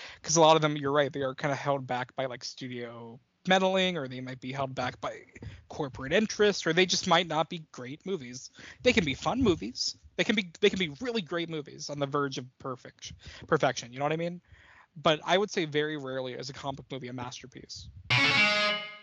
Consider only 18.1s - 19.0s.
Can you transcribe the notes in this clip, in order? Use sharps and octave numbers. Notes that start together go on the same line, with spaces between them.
B2
C#4
D3
C#4
G#3